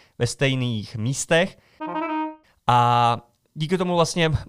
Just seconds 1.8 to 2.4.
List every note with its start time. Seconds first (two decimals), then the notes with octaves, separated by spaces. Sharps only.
1.81 D#4
1.87 F3
1.94 D#4
2.01 E4
2.08 D#4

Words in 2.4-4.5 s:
a díky tomu vlastně